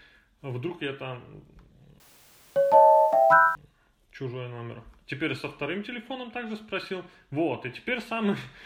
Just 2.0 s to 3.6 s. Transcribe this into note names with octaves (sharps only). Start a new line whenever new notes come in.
C#5
C#5 D#5 A5
E5 G5
B5 E6 F#6 G6